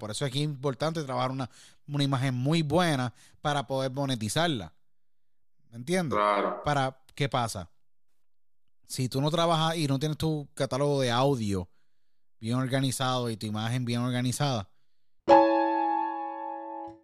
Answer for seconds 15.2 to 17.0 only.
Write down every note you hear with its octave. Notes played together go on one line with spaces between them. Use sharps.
E4 C#5 G#5 A5